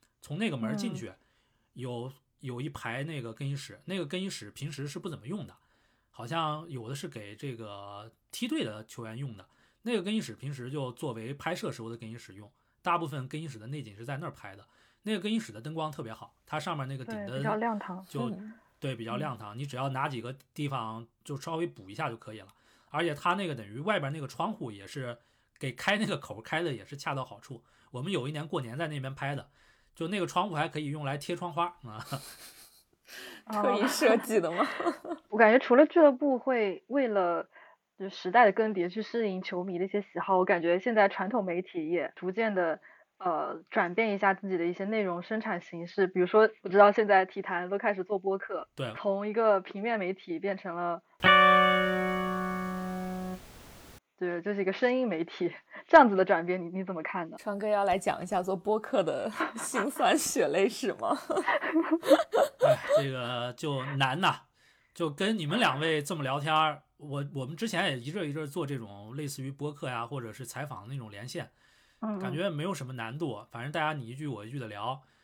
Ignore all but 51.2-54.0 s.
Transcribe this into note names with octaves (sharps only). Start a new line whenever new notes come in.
F#3 F#4 D5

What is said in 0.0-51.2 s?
从那个门进去，有有一排那个更衣室，那个更衣室平时是不怎么用的，好像有的是给这个梯队的球员用的。那个更衣室平时就作为拍摄时候的更衣室用，大部分更衣室的内景是在那儿拍的。那个更衣室的灯光特别好，它上面那个顶灯比较亮堂，就对比较亮堂。你只要哪几个地方就稍微补一下就可以了。而且它那个等于外边那个窗户也是给开那个口开的，也是恰到好处。我们有一年过年在那边拍的，就那个窗户还可以用来贴窗花啊，特意设计的吗？我感觉除了俱乐部会为了就时代的更迭去适应球迷的一些喜好，我感觉现在传统媒体也逐渐的。呃，转变一下自己的一些内容生产形式，比如说，我知道现在体坛都开始做播客，对，从一个平面媒体变成了，